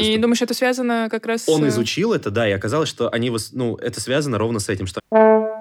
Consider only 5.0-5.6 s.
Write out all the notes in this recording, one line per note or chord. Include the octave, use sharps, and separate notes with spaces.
A3